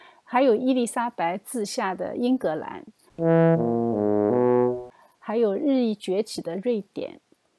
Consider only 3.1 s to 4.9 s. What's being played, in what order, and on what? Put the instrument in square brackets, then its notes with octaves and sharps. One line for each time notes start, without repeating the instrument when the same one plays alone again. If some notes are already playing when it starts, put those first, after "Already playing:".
[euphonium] E3
A#2
G#2
B2